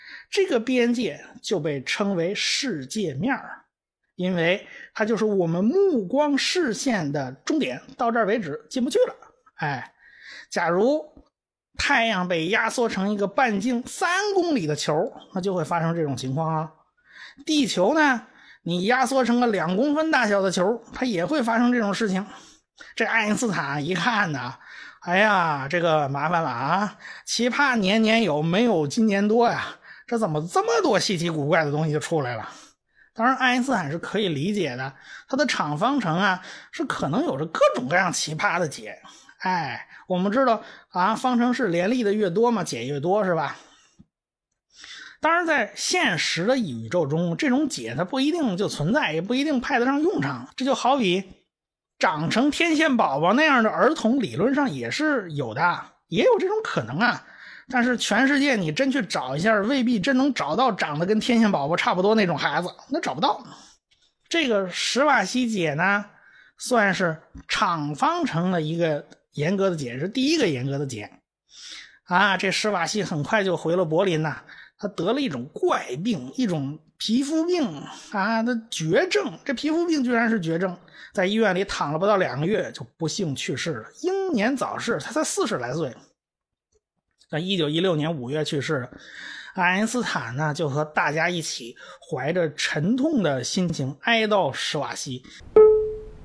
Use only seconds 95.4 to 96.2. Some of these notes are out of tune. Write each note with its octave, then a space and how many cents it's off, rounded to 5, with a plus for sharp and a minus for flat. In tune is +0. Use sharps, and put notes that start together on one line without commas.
A4 -35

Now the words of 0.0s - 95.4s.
这个边界就被称为世界面因为它就是我们目光视线的终点，到这儿为止进不去了。哎，假如太阳被压缩成一个半径三公里的球，那就会发生这种情况啊。地球呢，你压缩成个两公分大小的球，它也会发生这种事情。这爱因斯坦一看呢。哎呀，这个麻烦了啊！奇葩年年有，没有今年多呀。这怎么这么多稀奇古怪的东西就出来了？当然，爱因斯坦是可以理解的，他的场方程啊是可能有着各种各样奇葩的解。哎，我们知道啊，方程式联立的越多嘛，解越多，是吧？当然，在现实的宇宙中，这种解它不一定就存在，也不一定派得上用场。这就好比长成天线宝宝那样的儿童，理论上也是有的，也有这种可能啊。但是全世界你真去找一下，未必真能找到长得跟天线宝宝差不多那种孩子，那找不到。这个史瓦西解呢，算是场方程的一个严格的解，是第一个严格的解。啊，这史瓦西很快就回了柏林呐。他得了一种怪病，一种皮肤病啊，他绝症。这皮肤病居然是绝症，在医院里躺了不到两个月，就不幸去世了，英年早逝。他才四十来岁，在一九一六年五月去世的。爱因斯坦呢，就和大家一起怀着沉痛的心情哀悼史瓦西。